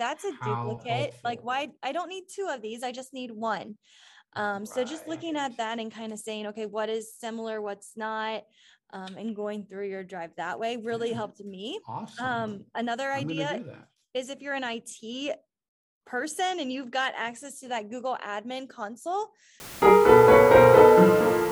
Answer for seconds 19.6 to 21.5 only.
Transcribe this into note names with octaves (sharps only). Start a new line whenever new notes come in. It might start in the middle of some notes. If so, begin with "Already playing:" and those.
G3 G#4 A#4
B2 A4 B4
A#3 B4 C#5
B2 A#4 C5
D#4 A4 B4
F3
A#3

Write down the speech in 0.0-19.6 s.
that's a duplicate. Helpful. Like why I don't need two of these, I just need one. Um, right. So just looking at that and kind of saying, okay, what is similar, what's not, um, and going through your drive that way really yeah. helped me. Awesome. Um, another I'm idea is if you're an IT person and you've got access to that Google admin console,